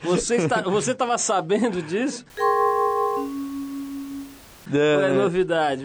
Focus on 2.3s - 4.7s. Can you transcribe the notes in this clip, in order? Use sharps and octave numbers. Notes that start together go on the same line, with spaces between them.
G#4 A#4 G5 C6 C#6
C#4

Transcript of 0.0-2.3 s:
Você está, você estava sabendo disso?